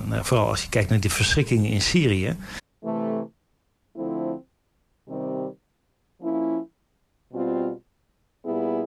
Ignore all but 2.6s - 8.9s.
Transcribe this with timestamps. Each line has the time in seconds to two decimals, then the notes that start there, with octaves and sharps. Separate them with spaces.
2.83 C3 E3 A3
3.95 D3 F3 A3 C4 E4
5.07 C3 D#3 G3 C4
6.19 F3 A#3 C#4 E4
7.32 B2 G3 C4 F4
8.44 A#2 G3 B3 E4 G#4